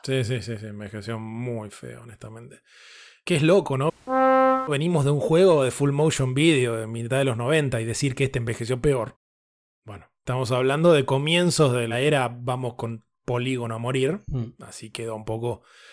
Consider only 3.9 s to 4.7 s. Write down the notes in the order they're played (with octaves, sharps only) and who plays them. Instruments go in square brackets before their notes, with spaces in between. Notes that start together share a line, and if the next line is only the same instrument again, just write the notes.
[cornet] C4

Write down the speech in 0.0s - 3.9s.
sí, sí, sí, sí, envejeció muy feo, honestamente. Que es loco, ¿no?